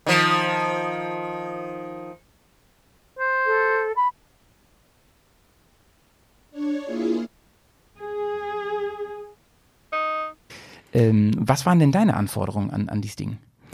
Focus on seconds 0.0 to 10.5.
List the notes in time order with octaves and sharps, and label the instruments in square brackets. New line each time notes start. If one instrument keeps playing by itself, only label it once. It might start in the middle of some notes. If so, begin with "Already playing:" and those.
[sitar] D#3 F3
[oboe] C5
[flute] A4
B5
[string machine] D4 C#5
A#3 E4 F4 G#4
[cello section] G#4
[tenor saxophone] D#4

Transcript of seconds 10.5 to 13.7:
Ähm, was waren denn deine Anforderungen an an dieses Ding?